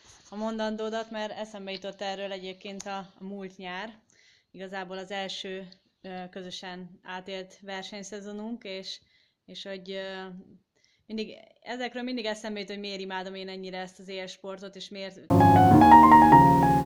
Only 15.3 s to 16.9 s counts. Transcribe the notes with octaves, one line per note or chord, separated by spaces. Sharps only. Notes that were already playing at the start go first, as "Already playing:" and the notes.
Already playing: G#1 F#2 F3
G#5
F#5
D#2 D#3
G#5
A#5
C6
A#5
G#5
D#2 C#3 F3 A#5
G#5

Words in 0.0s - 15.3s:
a mondandódat, mert eszembe jutott erről egyébként a, a múlt nyár. Igazából az első közösen átélt versenyszezonunk, és, és hogy mindig, ezekről mindig eszembe jut, hogy miért imádom én ennyire ezt az élsportot, és miért